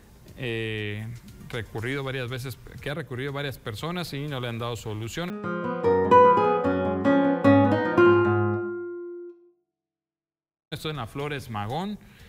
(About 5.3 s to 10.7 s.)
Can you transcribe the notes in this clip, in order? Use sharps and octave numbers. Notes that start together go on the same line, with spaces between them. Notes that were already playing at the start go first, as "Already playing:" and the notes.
Already playing: G#3
F3
B3
F#2 A#4
G#3
B4
F3
G#4
B3
F#2 C#4
G#3
F3 C#4
B3
G#2 C#4
B3
D#4
F3
F4
G#2
G#2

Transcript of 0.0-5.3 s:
eh, recurrido varias veces, que ha recurrido varias personas y no le han dado solución.